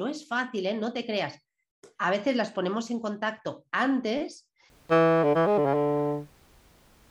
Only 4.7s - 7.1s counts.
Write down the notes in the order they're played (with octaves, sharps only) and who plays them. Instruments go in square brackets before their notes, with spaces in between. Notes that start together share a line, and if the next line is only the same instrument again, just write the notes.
[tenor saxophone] E3
D3
E3
G#3
D3
C#3
D3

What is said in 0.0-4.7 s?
no es fácil, ¿eh? no te creas. A veces las ponemos en contacto antes